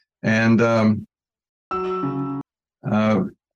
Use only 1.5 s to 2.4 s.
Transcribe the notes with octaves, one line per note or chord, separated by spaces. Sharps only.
F#3 E6
C#3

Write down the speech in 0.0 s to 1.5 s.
and um,